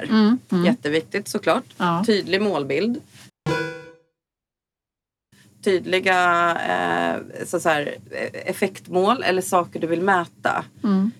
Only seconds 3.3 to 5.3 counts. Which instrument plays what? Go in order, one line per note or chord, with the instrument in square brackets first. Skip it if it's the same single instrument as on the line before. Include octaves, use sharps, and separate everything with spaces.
[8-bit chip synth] D#3 E4 B4